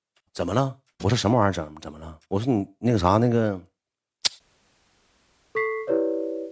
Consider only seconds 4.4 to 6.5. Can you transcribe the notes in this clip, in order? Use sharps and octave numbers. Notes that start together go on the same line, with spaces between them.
A4 C#6 B6 C7
E4 G4 B4 C#5 D5